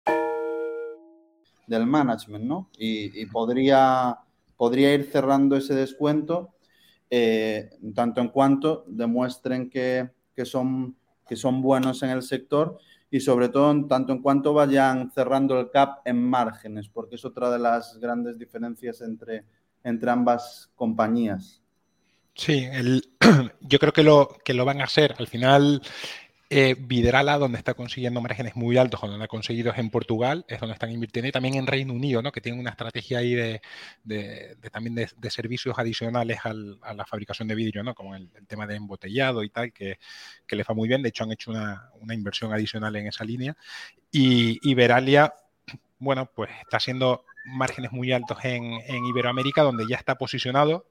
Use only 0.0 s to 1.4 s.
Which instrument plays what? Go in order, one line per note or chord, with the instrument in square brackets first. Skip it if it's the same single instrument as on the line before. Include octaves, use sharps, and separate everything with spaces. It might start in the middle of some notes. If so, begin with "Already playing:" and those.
[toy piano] E4 D#5 G#5 [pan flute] A#4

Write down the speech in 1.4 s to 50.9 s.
management, ¿no? Y, podría, podría ir cerrando ese descuento eh, tanto en cuanto demuestren que, son, que son buenos en el sector y sobre todo en tanto en cuanto vayan cerrando el cap en márgenes, porque es otra de las grandes diferencias entre, entre ambas compañías. Sí, el, yo creo que lo, que lo van a hacer. Al final, eh, Vidrala, donde está consiguiendo márgenes muy altos, donde ha conseguido es en Portugal, es donde están invirtiendo, y también en Reino Unido, ¿no? que tiene una estrategia ahí de, también de, servicios adicionales a la fabricación de vidrio, ¿no? como el, tema de embotellado y tal, que, que les va muy bien. De hecho, han hecho una, inversión adicional en esa línea. Y, y Veralia, bueno, pues está siendo márgenes muy altos en, Iberoamérica, donde ya está posicionado.